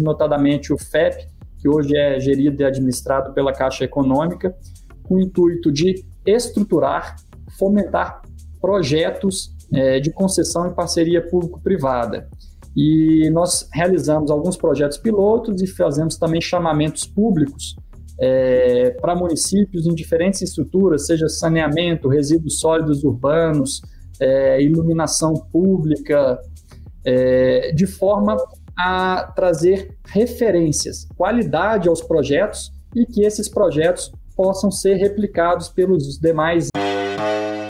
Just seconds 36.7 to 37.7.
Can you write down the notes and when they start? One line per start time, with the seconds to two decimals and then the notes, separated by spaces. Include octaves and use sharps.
36.75 G2
37.18 G#2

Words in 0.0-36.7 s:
notadamente o FEP, que hoje é gerido e administrado pela Caixa Econômica, com o intuito de estruturar, fomentar projetos é, de concessão em parceria público-privada. E nós realizamos alguns projetos pilotos e fazemos também chamamentos públicos é, para municípios em diferentes estruturas, seja saneamento, resíduos sólidos urbanos, é, iluminação pública, é, de forma a trazer referências, qualidade aos projetos e que esses projetos possam ser replicados pelos demais